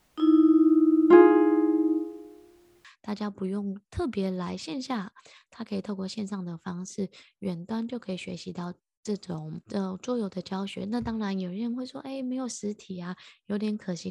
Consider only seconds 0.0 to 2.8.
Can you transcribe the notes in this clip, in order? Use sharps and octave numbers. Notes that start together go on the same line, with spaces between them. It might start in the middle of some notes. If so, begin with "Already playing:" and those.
D#4 E4
F4 G#4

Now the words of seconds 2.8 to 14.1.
大家不用特别来线下，他可以透过线上的方式，远端就可以学习到。这种的桌游的教学，那当然有些人会说，哎，没有实体啊，有点可惜。